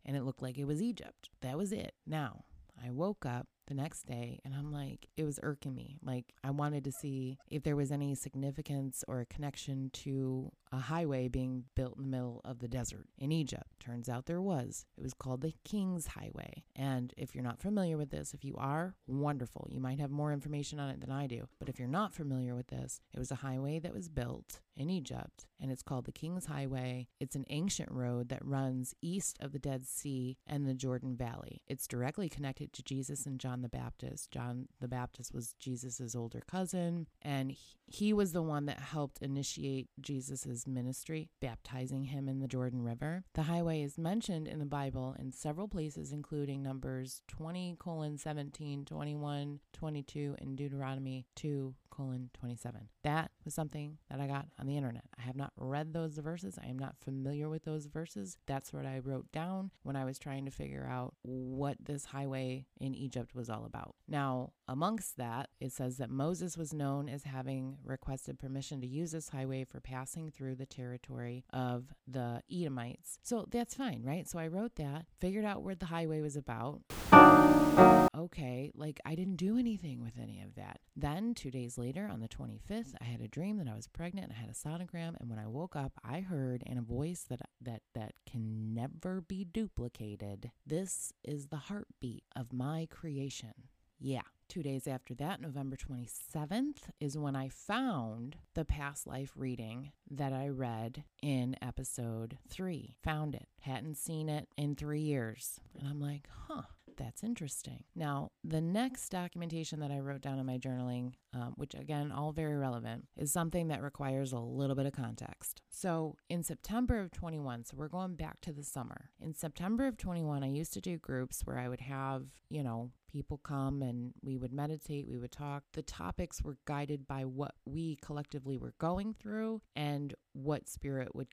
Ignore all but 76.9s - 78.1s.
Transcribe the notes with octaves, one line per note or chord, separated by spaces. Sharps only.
D#3 F#3 A#3 D4 D#4 D5
D#3 F#3 A#3 D#4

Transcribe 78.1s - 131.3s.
Okay, like I didn't do anything with any of that. Then, two days later, on the 25th, I had a dream that I was pregnant. I had a sonogram, and when I woke up, I heard in a voice that that that can never be duplicated. This is the heartbeat of my creation. Yeah. Two days after that, November 27th, is when I found the past life reading that I read in episode three. Found it. Hadn't seen it in three years. And I'm like, huh, that's interesting. Now, the next documentation that I wrote down in my journaling, um, which again, all very relevant, is something that requires a little bit of context. So, in September of 21, so we're going back to the summer. In September of 21, I used to do groups where I would have, you know, people come and we would meditate, we would talk. The topics were guided by what we collectively were going through and what spirit would